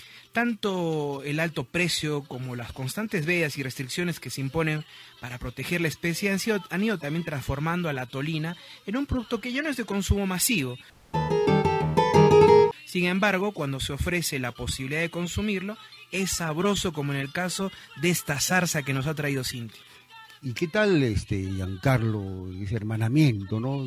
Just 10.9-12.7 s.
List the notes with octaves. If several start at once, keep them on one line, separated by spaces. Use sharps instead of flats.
D#2 A4 B4
G#4 A#4
D#3 G3 G4 A4
G4 A4
D#2
A4 B4
D#3 G3 G#4 A#4
G#4 A#4
A4
A2 G#4 A#4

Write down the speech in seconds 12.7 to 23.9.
Sin embargo, cuando se ofrece la posibilidad de consumirlo, es sabroso como en el caso de esta zarza que nos ha traído Cintia. ¿Y qué tal, este, Giancarlo, ese hermanamiento, ¿no?